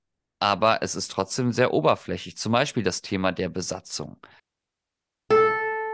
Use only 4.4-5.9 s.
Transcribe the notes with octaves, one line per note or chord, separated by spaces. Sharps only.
A4